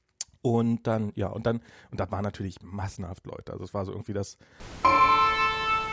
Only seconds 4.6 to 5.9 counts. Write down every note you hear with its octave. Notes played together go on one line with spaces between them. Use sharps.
A4 C6 D7